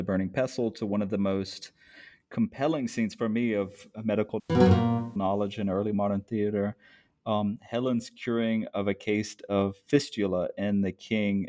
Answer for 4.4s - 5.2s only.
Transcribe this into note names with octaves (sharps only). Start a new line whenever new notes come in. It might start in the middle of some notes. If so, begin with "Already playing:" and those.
E3
B2
F#3
F#2
A#2